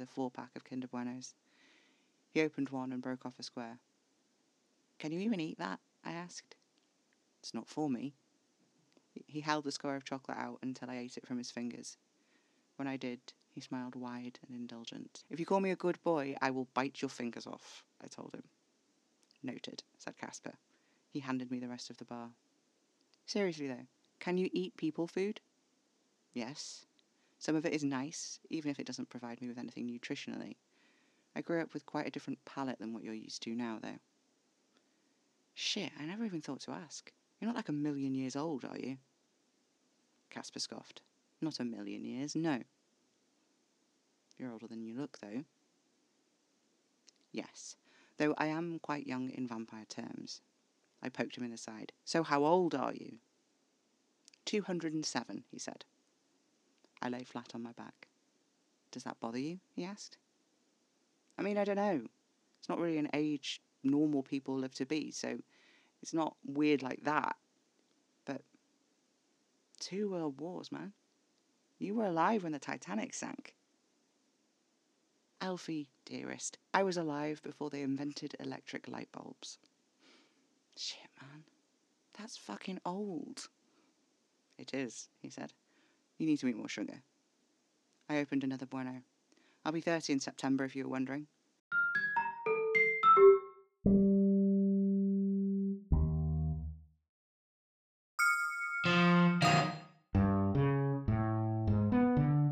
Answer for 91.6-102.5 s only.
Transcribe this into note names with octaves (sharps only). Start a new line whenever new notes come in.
F6
G#6
A#5
A4
C7
E6
G4
G3
D#2
D#6 F6 C#7
F3
D#3 F#3 F5 D#6
G2
C#3
A2
G#2
B3
D3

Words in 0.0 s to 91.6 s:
a four pack of Kinder Buenos. He opened one and broke off a square. Can you even eat that? I asked. It's not for me. He held the square of chocolate out until I ate it from his fingers. When I did, he smiled wide and indulgent. If you call me a good boy, I will bite your fingers off, I told him. Noted, said Casper. He handed me the rest of the bar. Seriously, though, can you eat people food? Yes. Some of it is nice, even if it doesn't provide me with anything nutritionally. I grew up with quite a different palate than what you're used to now, though. Shit, I never even thought to ask. You're not like a million years old, are you? Casper scoffed. Not a million years, no. You're older than you look, though. Yes, though I am quite young in vampire terms. I poked him in the side. So how old are you? Two hundred and seven, he said. I lay flat on my back. Does that bother you? he asked. I mean, I don't know. It's not really an age normal people live to be, so it's not weird like that. But two world wars, man. You were alive when the Titanic sank. Alfie, dearest, I was alive before they invented electric light bulbs. Shit, man. That's fucking old. It is, he said. You need to eat more sugar. I opened another bueno. I'll be 30 in September if you were wondering.